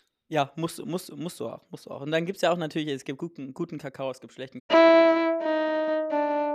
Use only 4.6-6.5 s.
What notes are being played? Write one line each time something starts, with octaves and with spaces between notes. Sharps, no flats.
E4
D#4
D4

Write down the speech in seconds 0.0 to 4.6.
Ja, musst, musst, musst du auch, musst du auch. Und dann gibt es ja auch natürlich, es gibt guten, guten Kakao, es gibt schlechten